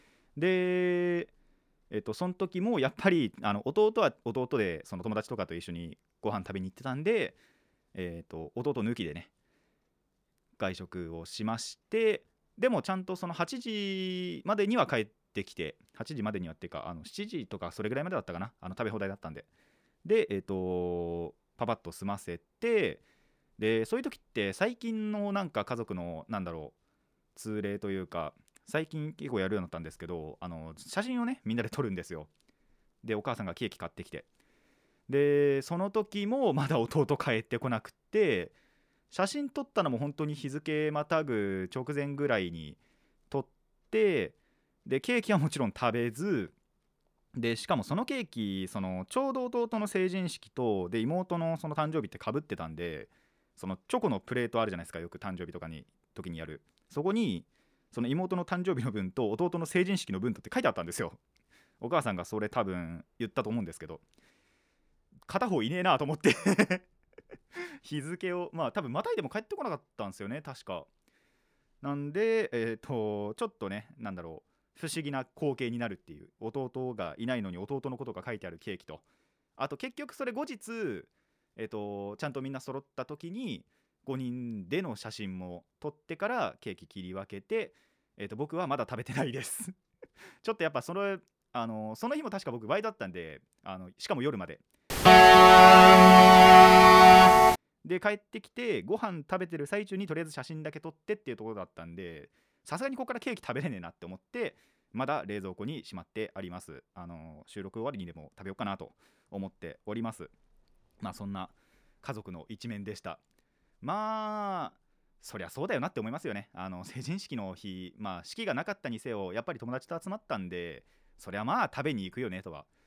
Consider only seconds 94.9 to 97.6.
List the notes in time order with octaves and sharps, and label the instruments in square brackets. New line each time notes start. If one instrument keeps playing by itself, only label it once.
[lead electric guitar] F#3 [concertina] A3 F#4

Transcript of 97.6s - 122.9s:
で帰ってきてご飯食べてる最中にとりあえず写真だけ撮ってっていうところだったんでさすがにここからケーキ食べれねえなって思ってまだ冷蔵庫にしまってあります。あの収録終わりにでも食べようかなと思っております。まあそんな家族の一面でした。まあそりゃそうだよなって思いますよね。あの成人式の日まあ式がなかったにせよやっぱり友達と集まったんでそりゃまあ食べに行くよねとは